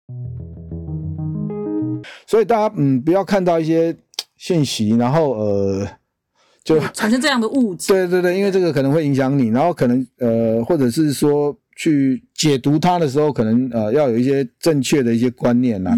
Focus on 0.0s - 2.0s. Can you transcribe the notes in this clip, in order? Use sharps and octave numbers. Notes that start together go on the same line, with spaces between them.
B2
E2
E2
E2
E2
D#3
F#2
D#3
G#3
G#4
D#4
B2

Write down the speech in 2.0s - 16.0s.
所以大家嗯不要看到一些信息，然后呃就产生这样的误解。对对对，因为这个可能会影响你，然后可能呃或者是说去解读它的时候，可能呃要有一些正确的一些观念呐、嗯。